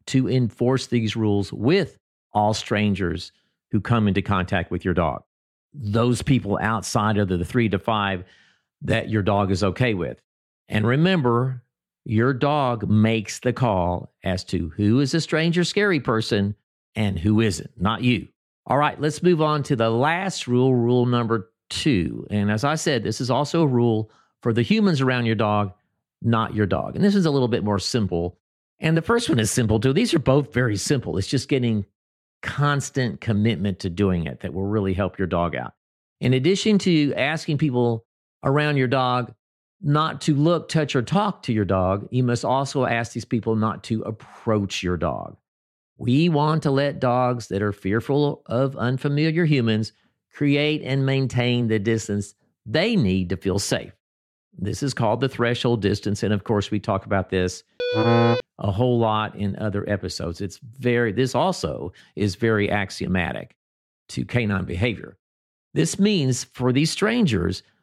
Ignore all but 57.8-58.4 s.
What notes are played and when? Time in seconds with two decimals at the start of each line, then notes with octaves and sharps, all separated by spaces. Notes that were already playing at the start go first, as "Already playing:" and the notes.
Already playing: B4
57.94 A2
58.02 A#2